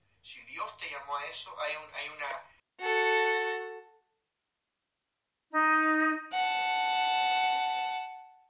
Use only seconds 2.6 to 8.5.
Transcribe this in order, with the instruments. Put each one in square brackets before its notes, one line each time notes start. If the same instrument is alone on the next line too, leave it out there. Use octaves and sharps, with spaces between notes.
[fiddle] F#4 A4
[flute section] D#4
[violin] F#5 A5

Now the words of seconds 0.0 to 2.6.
Si Dios te llamó a eso, hay, un, hay, una,